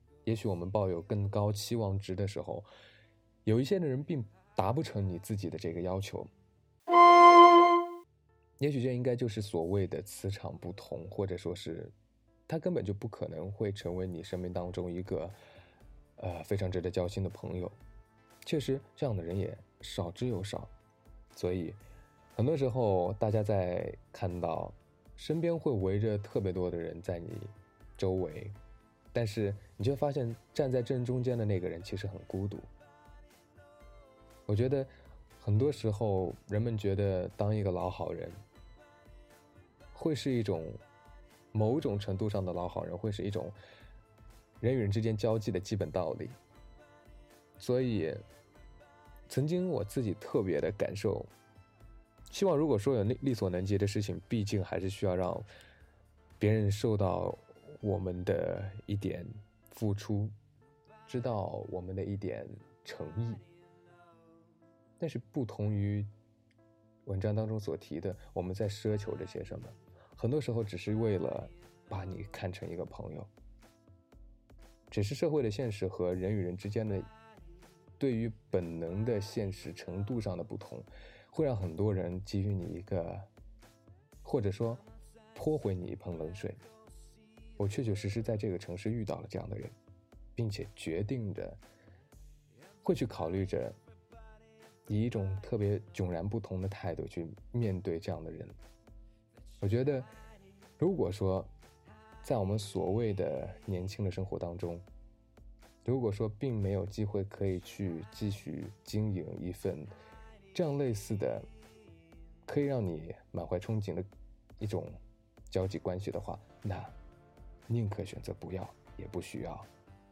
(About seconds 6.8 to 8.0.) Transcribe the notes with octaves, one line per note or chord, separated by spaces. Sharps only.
F4 C6